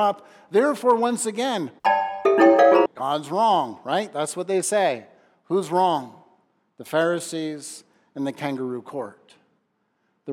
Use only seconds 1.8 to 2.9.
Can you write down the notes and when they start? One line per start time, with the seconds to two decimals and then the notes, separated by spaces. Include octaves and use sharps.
1.85 D5 G5 A5 B5
2.25 G4 A4 E5
2.38 D4 E4 A4 C#5 G5 C6
2.59 A4 A#4 C#5 D5 F5 F#5
2.72 F4 G#4 C5 A#5 B5